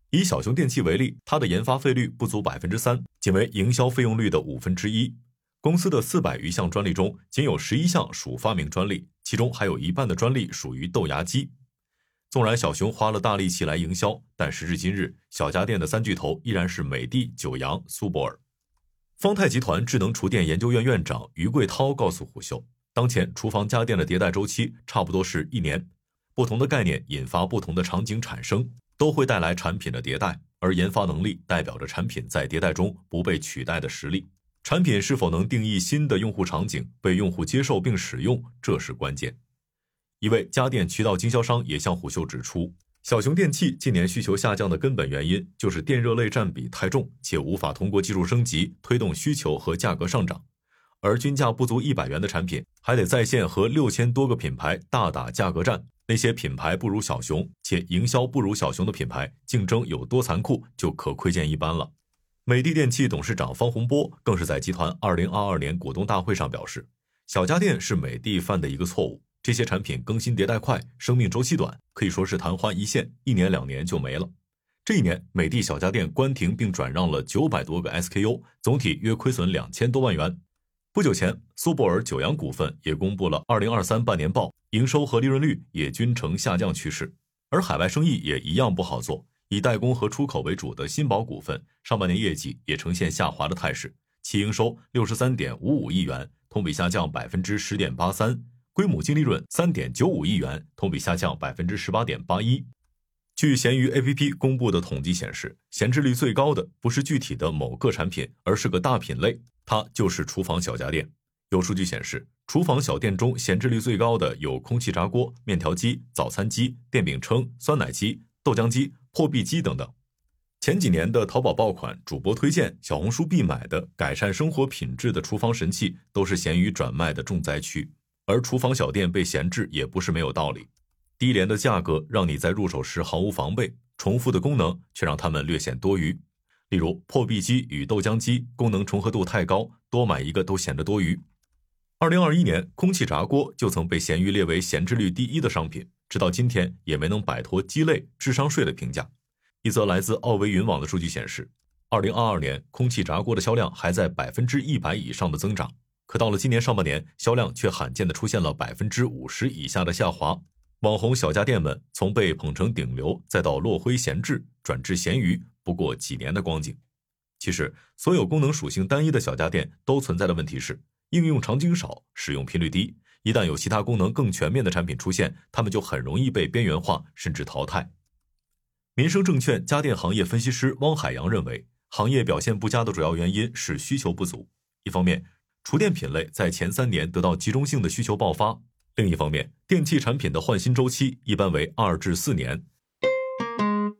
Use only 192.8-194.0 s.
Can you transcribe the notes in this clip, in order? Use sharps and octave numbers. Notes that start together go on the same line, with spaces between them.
C5
A#3
G#3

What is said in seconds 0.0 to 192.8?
以小熊电器为例，它的研发费率不足百分之三，仅为营销费用率的五分之一。公司的四百余项专利中，仅有十一项属发明专利，其中还有一半的专利属于豆芽机。纵然小熊花了大力气来营销，但时至今日，小家电的三巨头依然是美的、九阳、苏泊尔。方太集团智能厨电研究院院长于贵涛告诉虎嗅。当前厨房家电的迭代周期差不多是一年，不同的概念引发不同的场景产生，都会带来产品的迭代，而研发能力代表着产品在迭代中不被取代的实力。产品是否能定义新的用户场景，被用户接受并使用，这是关键。一位家电渠道经销商也向虎嗅指出，小熊电器近年需求下降的根本原因就是电热类占比太重，且无法通过技术升级推动需求和价格上涨。而均价不足一百元的产品，还得在线和六千多个品牌大打价格战。那些品牌不如小熊且营销不如小熊的品牌，竞争有多残酷，就可窥见一斑了。美的电器董事长方洪波更是在集团二零二二年股东大会上表示，小家电是美的犯的一个错误。这些产品更新迭代快，生命周期短，可以说是昙花一现，一年两年就没了。这一年，美的小家电关停并转让了九百多个 SKU，总体约亏损两千多万元。不久前，苏泊尔九阳股份也公布了二零二三半年报，营收和利润率也均呈下降趋势，而海外生意也一样不好做。以代工和出口为主的新宝股份，上半年业绩也呈现下滑的态势，其营收六十三点五五亿元，同比下降百分之十点八三，规模净利润三点九五亿元，同比下降百分之十八点八一。据闲鱼 APP 公布的统计显示，闲置率最高的不是具体的某个产品，而是个大品类。它就是厨房小家电。有数据显示，厨房小店中闲置率最高的有空气炸锅、面条机、早餐机、电饼铛、酸奶机、豆浆机、破壁机等等。前几年的淘宝爆款、主播推荐、小红书必买的改善生活品质的厨房神器，都是闲鱼转卖的重灾区。而厨房小店被闲置也不是没有道理。低廉的价格让你在入手时毫无防备，重复的功能却让他们略显多余。例如，破壁机与豆浆机功能重合度太高，多买一个都显得多余。二零二一年，空气炸锅就曾被闲鱼列为闲置率第一的商品，直到今天也没能摆脱鸡肋、智商税的评价。一则来自奥维云网的数据显示，二零二二年空气炸锅的销量还在百分之一百以上的增长，可到了今年上半年，销量却罕见的出现了百分之五十以下的下滑。网红小家电们从被捧成顶流，再到落灰闲置，转至咸鱼，不过几年的光景。其实，所有功能属性单一的小家电都存在的问题是。应用场景少，使用频率低。一旦有其他功能更全面的产品出现，它们就很容易被边缘化甚至淘汰。民生证券家电行业分析师汪海洋认为，行业表现不佳的主要原因是需求不足。一方面，厨电品类在前三年得到集中性的需求爆发；另一方面，电器产品的换新周期一般为二至四年，